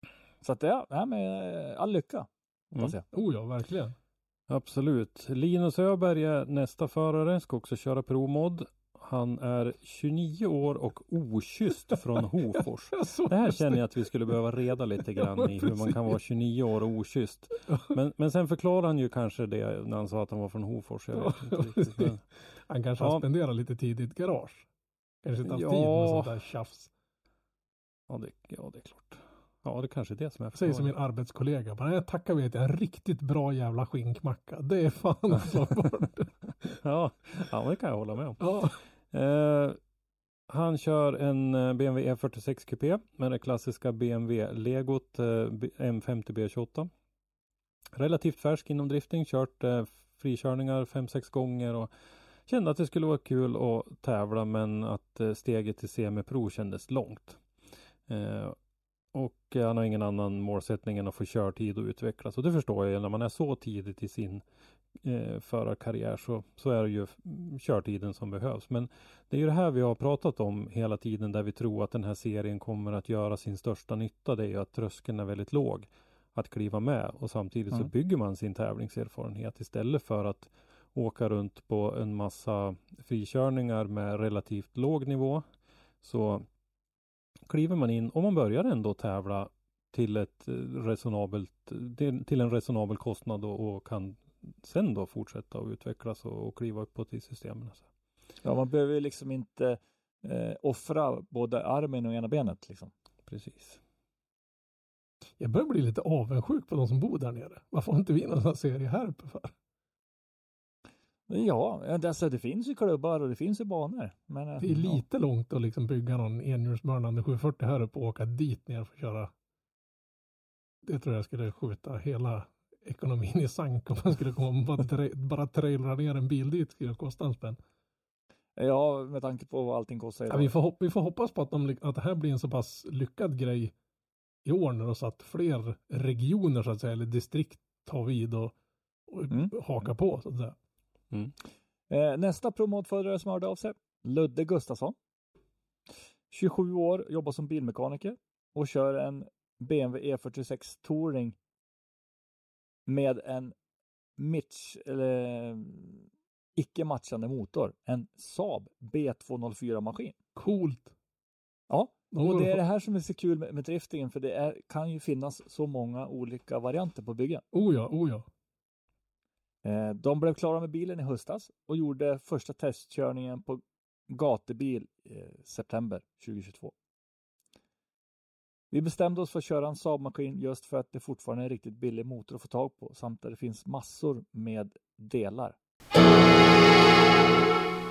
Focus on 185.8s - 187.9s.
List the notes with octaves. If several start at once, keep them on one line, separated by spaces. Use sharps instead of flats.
A#1 E2 F4 F#4 G#4 A4